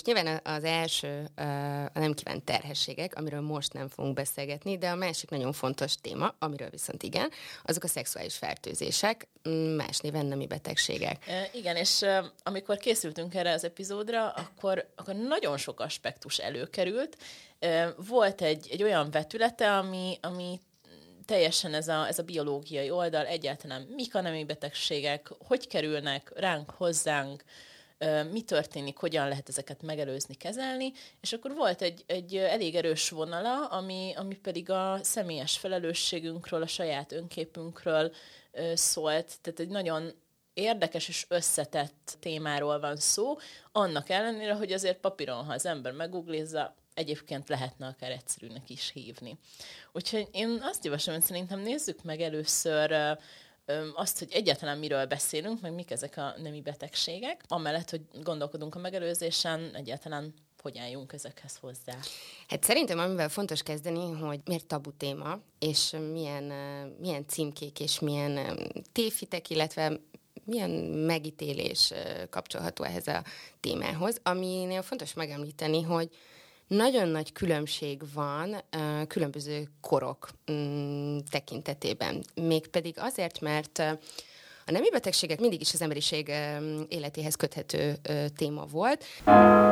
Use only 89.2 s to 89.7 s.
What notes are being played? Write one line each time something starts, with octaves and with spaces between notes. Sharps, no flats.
G#2 G#3 B3 F4 A4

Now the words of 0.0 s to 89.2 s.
nyilván az első a nem kívánt terhességek, amiről most nem fogunk beszélgetni, de a másik nagyon fontos téma, amiről viszont igen, azok a szexuális fertőzések, más néven nemi betegségek. Igen, és amikor készültünk erre az epizódra, akkor, akkor nagyon sok aspektus előkerült. Volt egy, egy olyan vetülete, ami, ami teljesen ez a, ez a biológiai oldal, egyáltalán mik a nemi betegségek, hogy kerülnek ránk, hozzánk, mi történik, hogyan lehet ezeket megelőzni, kezelni, és akkor volt egy, egy elég erős vonala, ami, ami pedig a személyes felelősségünkről, a saját önképünkről szólt, tehát egy nagyon érdekes és összetett témáról van szó, annak ellenére, hogy azért papíron, ha az ember meguglizza, egyébként lehetne akár egyszerűnek is hívni. Úgyhogy én azt javaslom, hogy szerintem nézzük meg először azt, hogy egyáltalán miről beszélünk, meg mik ezek a nemi betegségek, amellett, hogy gondolkodunk a megelőzésen, egyáltalán hogy álljunk ezekhez hozzá? Hát szerintem amivel fontos kezdeni, hogy miért tabu téma, és milyen, milyen címkék és milyen tévhitek, illetve milyen megítélés kapcsolható ehhez a témához. Aminél fontos megemlíteni, hogy nagyon nagy különbség van különböző korok um, tekintetében. Mégpedig azért, mert a nemi betegségek mindig is az emberiség életéhez köthető téma volt,